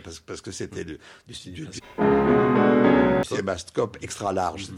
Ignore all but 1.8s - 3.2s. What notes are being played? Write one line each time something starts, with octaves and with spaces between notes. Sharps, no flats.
C#2 C#3 F3 G#3
B2 G#3 B3 F#4
B2 G#3 D4 F#4 A4
C#2 C#3 F#3 C#4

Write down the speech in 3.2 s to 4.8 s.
cinémascope extra large, mm-hmm.